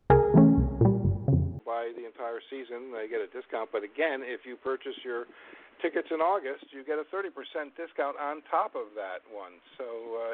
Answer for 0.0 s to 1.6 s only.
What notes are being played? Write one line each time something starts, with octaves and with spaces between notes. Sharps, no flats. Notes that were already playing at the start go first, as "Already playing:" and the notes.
C#2 G#4 A#4
C3 E3 A3 C#4
C2
A#2 G3
G1
F2 C#3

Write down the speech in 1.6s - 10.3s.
buy the entire season, they get a discount. But again, if you purchase your tickets in August, you get a 30% discount on top of that one. So uh,